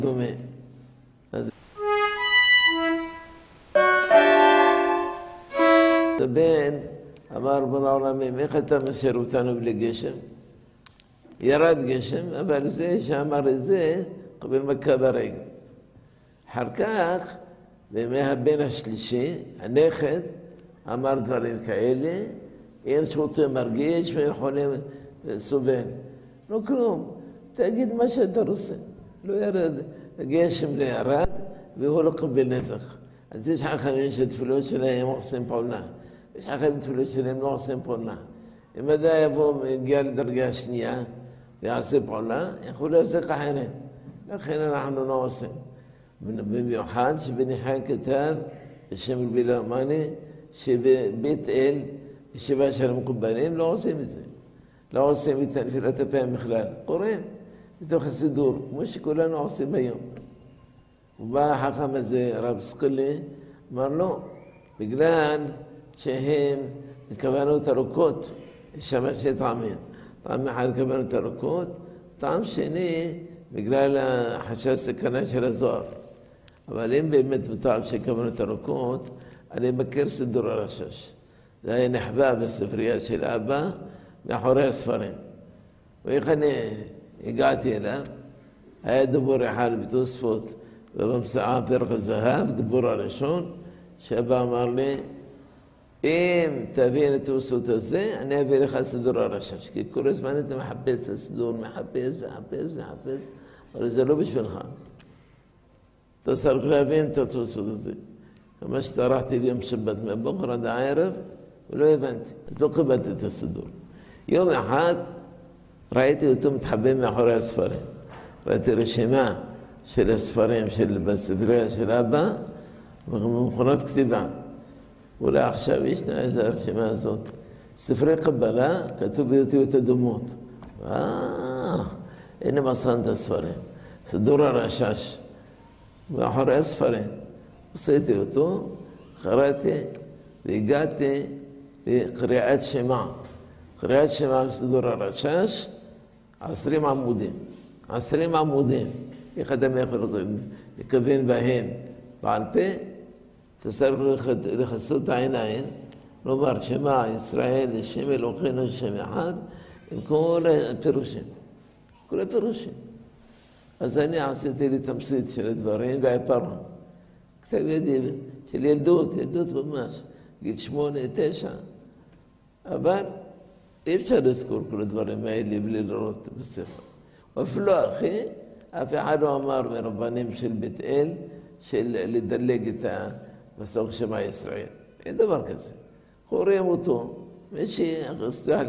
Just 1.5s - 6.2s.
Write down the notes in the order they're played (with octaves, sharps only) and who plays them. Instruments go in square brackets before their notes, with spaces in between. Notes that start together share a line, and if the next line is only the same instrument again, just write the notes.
[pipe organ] G#4
B5
E4
[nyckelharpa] F#4 [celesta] D5
[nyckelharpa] D4 G4 [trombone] F4 [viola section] C#5 A5 [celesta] E5
[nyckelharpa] E4 C#5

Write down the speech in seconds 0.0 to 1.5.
דומה. אז